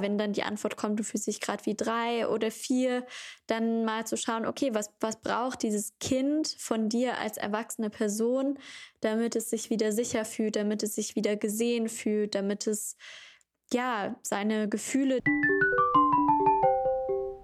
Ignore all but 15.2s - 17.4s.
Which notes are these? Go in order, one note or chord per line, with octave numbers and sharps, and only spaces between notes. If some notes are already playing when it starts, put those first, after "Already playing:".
D4 B6
A6
G4
F#6
B4
D6
D4 C6
B5
D4
A5
G4
A5
C5 G5
C5
G4